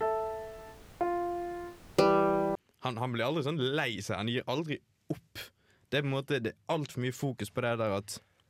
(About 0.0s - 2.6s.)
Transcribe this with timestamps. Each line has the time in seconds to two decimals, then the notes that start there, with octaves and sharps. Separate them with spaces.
0.01 A4 E5
1.01 F4
1.98 E3 G3 B4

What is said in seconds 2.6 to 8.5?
Han, han blir aldri sånn lei seg, han gir aldri opp. Det er på en måte, det er altfor mye fokus på det der at